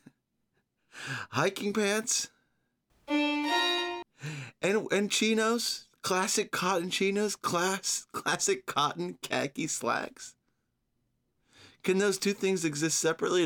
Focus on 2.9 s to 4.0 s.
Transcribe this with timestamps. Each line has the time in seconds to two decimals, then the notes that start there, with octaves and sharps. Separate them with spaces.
3.08 D4
3.45 F4 A#5